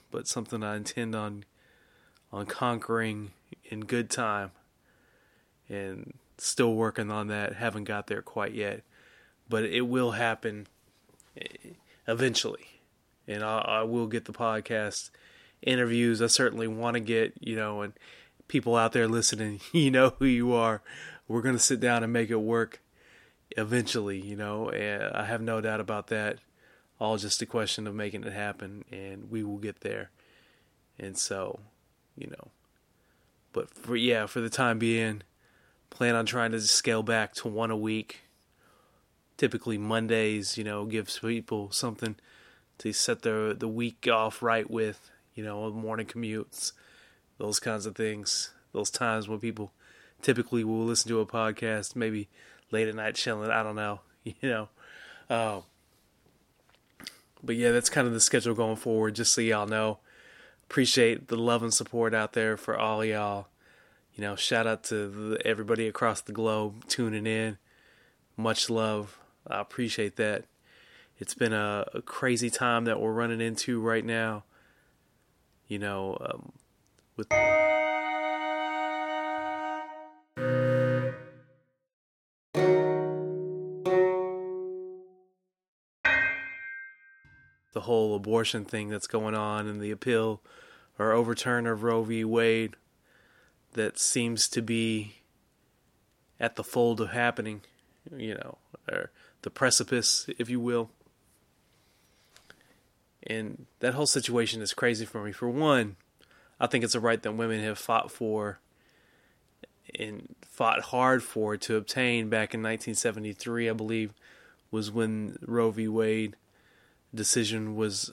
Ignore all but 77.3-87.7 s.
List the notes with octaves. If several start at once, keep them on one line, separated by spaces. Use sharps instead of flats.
D#4 D#5 F#5 C7 C#7
B2 D#3 C5
D#3 F#3 F#5
F#3
G6 A#6 C7 D7 D#7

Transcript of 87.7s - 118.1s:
the whole abortion thing that's going on and the appeal or overturn of Roe v. Wade that seems to be at the fold of happening, you know, or the precipice, if you will. And that whole situation is crazy for me. For one, I think it's a right that women have fought for and fought hard for to obtain back in 1973, I believe, was when Roe v. Wade decision was